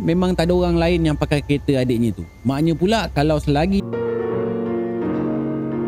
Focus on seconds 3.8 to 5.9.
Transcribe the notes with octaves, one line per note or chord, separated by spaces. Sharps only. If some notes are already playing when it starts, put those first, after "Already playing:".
Already playing: A#2 F#3 A#3
A#4
A4
F#4
A#2 F#3 A#3 F4
F4
C#2 C#3 F#3 A#3 D#4
A#3 F4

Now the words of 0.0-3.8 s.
Memang tak ada orang lain yang pakai kereta adiknya tu. Maknya pula kalau selagi